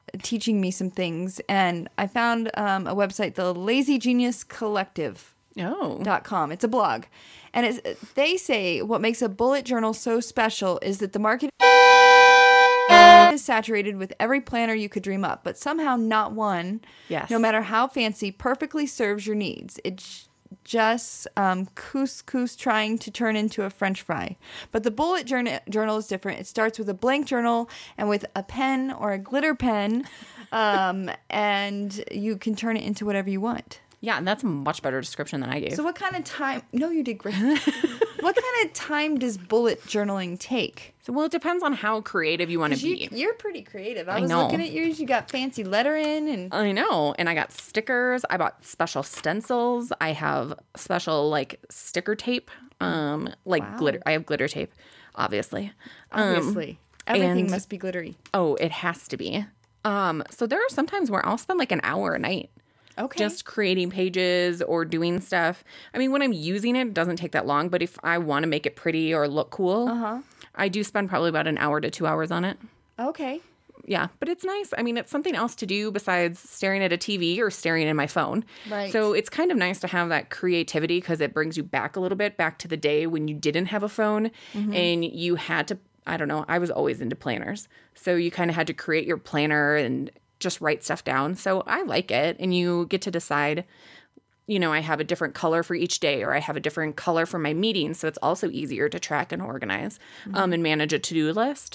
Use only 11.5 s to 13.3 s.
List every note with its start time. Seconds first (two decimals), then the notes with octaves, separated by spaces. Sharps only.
11.61 B4 G5
12.90 G#3 F4 F5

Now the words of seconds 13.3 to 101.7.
is saturated with every planner you could dream up, but somehow not one, Yes. no matter how fancy, perfectly serves your needs. It's just um, couscous trying to turn into a french fry. But the bullet journal, journal is different. It starts with a blank journal and with a pen or a glitter pen, um, and you can turn it into whatever you want. Yeah, and that's a much better description than I gave. So what kind of time? No, you did great. what kind of time does bullet journaling take? So, well, it depends on how creative you want to You, be. you're pretty creative. I, I was know. looking at yours. You got fancy lettering and I know. And I got stickers. I bought special stencils. I have special like sticker tape. Um, like Wow. glitter. I have glitter tape, obviously. Um, obviously everything and- must be glittery. oh, it has to be. Um, so there are some times where I'll spend like an hour a night Okay. just creating pages or doing stuff. I mean, when I'm using it, it doesn't take that long, but if I want to make it pretty or look cool, uh-huh. I do spend probably about an hour to two hours on it. okay. Yeah, but it's nice. I mean, it's something else to do besides staring at a TV or staring at my phone. Right. So it's kind of nice to have that creativity because it brings you back a little bit, back to the day when you didn't have a phone Mm-hmm. and you had to I don't know, I was always into planners. So you kind of had to create your planner and just write stuff down. So I like it. And you get to decide, you know, I have a different color for each day or I have a different color for my meetings. So it's also easier to track and organize um, and manage a to do list.